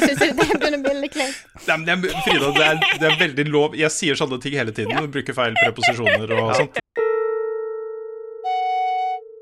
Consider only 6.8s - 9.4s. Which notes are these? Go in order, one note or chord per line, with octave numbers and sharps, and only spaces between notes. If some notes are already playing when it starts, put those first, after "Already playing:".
A4 A#4 A#6
F#5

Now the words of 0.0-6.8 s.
det begynner å bli litt kleint. Nei, men det Frida, det er, det er veldig lov Jeg sier sånne ting hele tiden. Ja. Bruker feil preposisjoner og sånt.